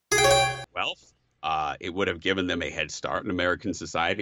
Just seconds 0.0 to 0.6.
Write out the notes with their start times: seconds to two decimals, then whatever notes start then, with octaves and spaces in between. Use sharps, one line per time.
0.12 G#4
0.18 G5
0.24 C#5
0.31 G5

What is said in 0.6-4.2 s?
wealth. Uh, it would have given them a head start in American society.